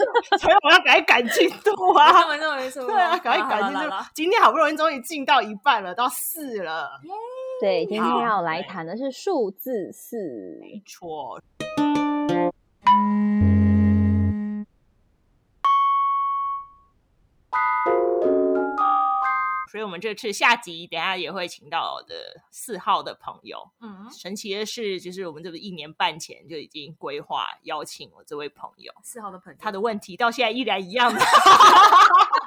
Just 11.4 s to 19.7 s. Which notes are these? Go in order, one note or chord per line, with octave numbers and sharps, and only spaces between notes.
D#5
D4
D5
F3
G#3 B5
F#2
C#6
A5 B5 D#6 F#6 B6 C7
F4 F#4 G#4 A#4 C5 F5
C4 C#4 F#4 A4 D#5
D4 G#5 F6
G5 D6 D#6
C6 D#6 G6 C7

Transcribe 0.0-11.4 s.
所以我要赶快赶进度啊！没错，没错，对啊，赶快赶进度。今天好不容易终于进到一半了，到四了。对，今天要来谈的是数字四，没错。